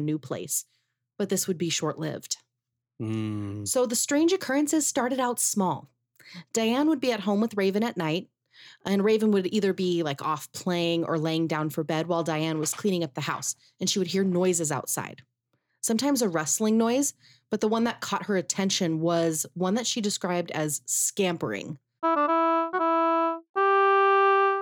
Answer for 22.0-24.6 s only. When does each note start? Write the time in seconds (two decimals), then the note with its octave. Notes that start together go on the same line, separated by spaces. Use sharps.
22.03 E4
22.16 D4
22.28 E4
22.73 F#4
22.79 E4
23.57 G4